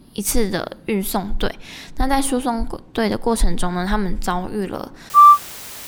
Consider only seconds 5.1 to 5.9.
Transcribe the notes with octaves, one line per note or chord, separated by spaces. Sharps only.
D6